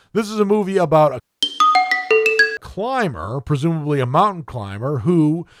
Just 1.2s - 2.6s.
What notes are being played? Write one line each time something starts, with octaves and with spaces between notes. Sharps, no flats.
G7
D#6
F#5
B6
A4
E7
G#6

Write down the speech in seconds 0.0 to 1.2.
This is a movie about a